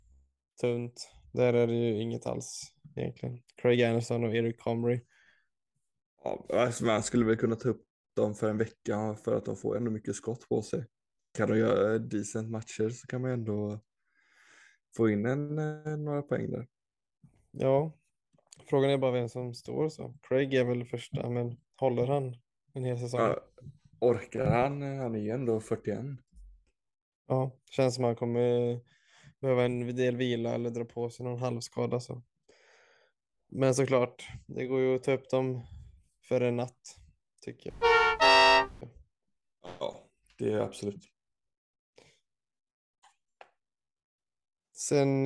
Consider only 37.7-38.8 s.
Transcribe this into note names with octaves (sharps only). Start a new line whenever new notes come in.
F#4 A4 A#4
C#4 G4 B4 E5 A#5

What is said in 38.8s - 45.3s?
jag. Ja, det är absolut. Sen,